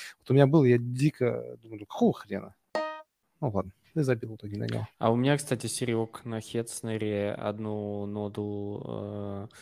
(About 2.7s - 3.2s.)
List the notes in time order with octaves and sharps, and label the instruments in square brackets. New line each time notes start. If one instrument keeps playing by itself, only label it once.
[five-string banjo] A#3 D#4 D#5